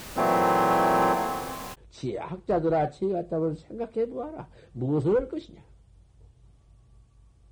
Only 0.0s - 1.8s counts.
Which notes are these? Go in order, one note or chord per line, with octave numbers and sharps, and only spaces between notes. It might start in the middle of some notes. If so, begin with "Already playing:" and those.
A#2 E3 F#3 A3 C4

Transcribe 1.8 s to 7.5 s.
지혜 학자들아 지혜가 있다면 생각해 보아라 무엇을 할 것이냐